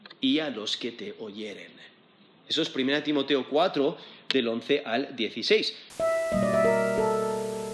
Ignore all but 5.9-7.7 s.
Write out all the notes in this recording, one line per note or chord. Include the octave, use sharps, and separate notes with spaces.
E5
B2 G3 A#3 D#5
D5
E5
A#4
A4